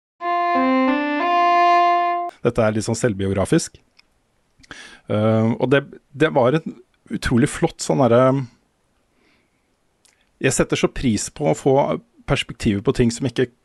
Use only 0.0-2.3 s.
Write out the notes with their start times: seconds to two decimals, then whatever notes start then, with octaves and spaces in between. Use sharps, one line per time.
0.22 F4
0.55 C4
0.88 D4
1.20 F4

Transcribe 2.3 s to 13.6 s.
Dette er litt sånn selvbiografisk. Uh, og det, det var en utrolig flott sånn derre Jeg setter så pris på å få perspektiver på ting som ikke